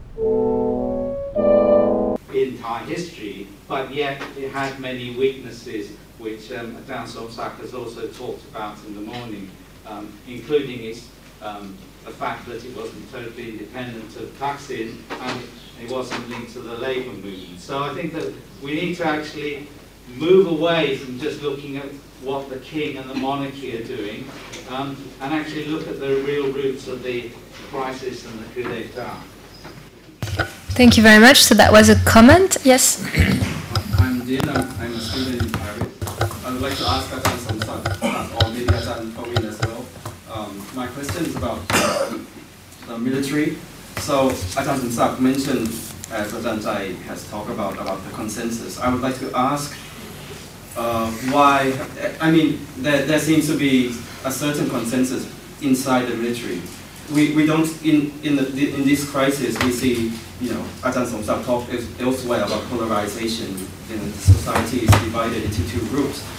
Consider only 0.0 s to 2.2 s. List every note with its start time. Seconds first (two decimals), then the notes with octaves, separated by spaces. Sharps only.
0.18 B2 G#3 B3 A4
0.76 C#5
1.35 A2 G#3 B3 D5